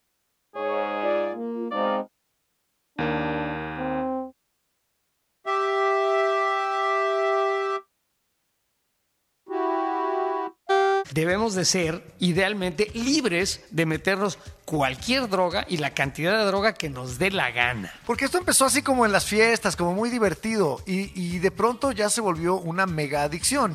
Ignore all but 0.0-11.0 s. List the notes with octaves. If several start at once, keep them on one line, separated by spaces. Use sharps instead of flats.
G#2 G#4 C#5
F4 D5
A#3
B2 G#3 C4 D#4 D5 F5
D#2 A#3 D4
C4
G4 E5
E4 F#4 G4
G4 F5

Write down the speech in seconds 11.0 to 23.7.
Debemos de ser, idealmente, libres de meternos cualquier droga y la cantidad de droga que nos dé la gana. Porque esto empezó así como en las fiestas, como muy divertido. Y, y de pronto ya se volvió una mega adicción.